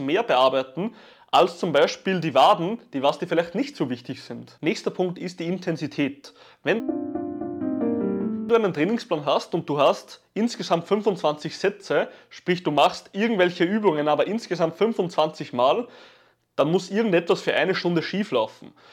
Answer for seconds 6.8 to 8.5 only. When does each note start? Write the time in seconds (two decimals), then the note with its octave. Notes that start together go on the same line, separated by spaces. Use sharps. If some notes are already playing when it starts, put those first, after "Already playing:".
Already playing: C4 D#4
6.88 D4 F4
7.15 D4 F4
7.41 D4 F4
7.61 C4 D#4
7.81 A#3 D4
8.01 G3
8.20 A3